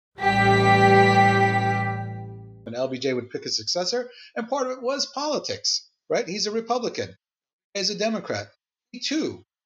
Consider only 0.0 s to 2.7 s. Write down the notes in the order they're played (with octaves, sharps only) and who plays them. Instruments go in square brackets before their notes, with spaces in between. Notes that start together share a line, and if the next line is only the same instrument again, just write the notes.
[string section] A1 G3 G4 B6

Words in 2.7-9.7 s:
and LBJ would pick a successor. And part of it was politics, right? He's a Republican, he's a Democrat. He too